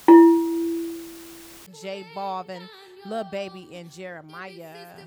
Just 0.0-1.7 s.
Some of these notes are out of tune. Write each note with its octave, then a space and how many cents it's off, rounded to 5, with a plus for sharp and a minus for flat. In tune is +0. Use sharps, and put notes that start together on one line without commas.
E4 +20